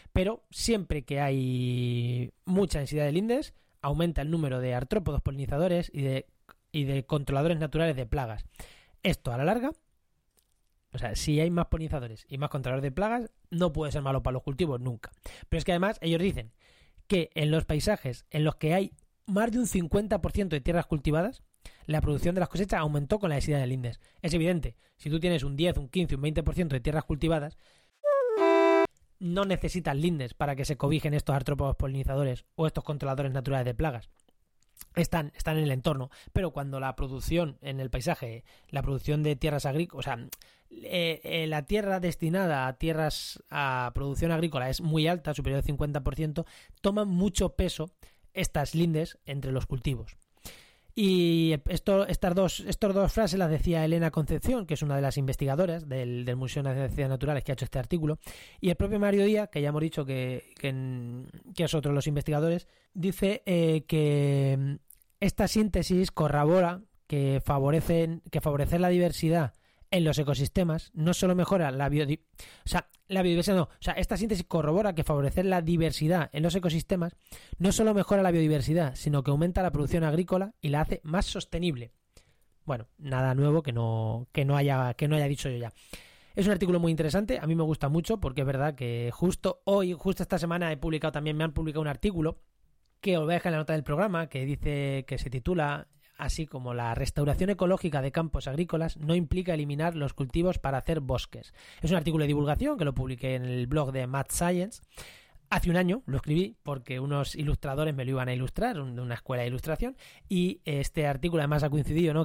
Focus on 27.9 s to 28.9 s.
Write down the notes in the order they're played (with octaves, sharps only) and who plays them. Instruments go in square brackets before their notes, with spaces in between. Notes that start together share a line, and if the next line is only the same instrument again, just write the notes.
[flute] D5
C#5
B4
A4
[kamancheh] E4 [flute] G4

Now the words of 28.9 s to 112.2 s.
no necesitas lindes para que se cobijen estos artrópodos polinizadores o estos controladores naturales de plagas están, están en el entorno, pero cuando la producción en el paisaje, la producción de tierras agrícolas, o sea, eh, eh, la tierra destinada a tierras a producción agrícola es muy alta, superior al 50%, toman mucho peso estas lindes entre los cultivos. Y esto, estas dos, estas dos frases las decía Elena Concepción, que es una de las investigadoras del, Museo de Ciencias Naturales que ha hecho este artículo, y el propio Mario Díaz, que ya hemos dicho que, que, es otro de los investigadores, dice eh, que esta síntesis corrobora que, favorecen, que favorecer la diversidad en los ecosistemas no solo mejora la biodiversidad, o sea, la biodiversidad no, o sea, esta síntesis corrobora que favorecer la diversidad en los ecosistemas no solo mejora la biodiversidad, sino que aumenta la producción agrícola y la hace más sostenible. Bueno, nada nuevo que no, que no haya, que no haya dicho yo ya. Es un artículo muy interesante, a mí me gusta mucho porque es verdad que justo hoy, justo esta semana he publicado también, me han publicado un artículo que os voy a dejar en la nota del programa que dice que se titula así como la restauración ecológica de campos agrícolas no implica eliminar los cultivos para hacer bosques. Es un artículo de divulgación que lo publiqué en el blog de Mad Science Hace un año lo escribí porque unos ilustradores me lo iban a ilustrar, de una escuela de ilustración, y este artículo además ha coincidido, ¿no?